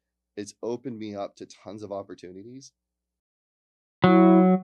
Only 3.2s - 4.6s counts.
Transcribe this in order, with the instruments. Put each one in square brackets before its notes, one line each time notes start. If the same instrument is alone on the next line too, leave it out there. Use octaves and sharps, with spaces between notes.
[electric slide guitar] F#3 [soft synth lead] E4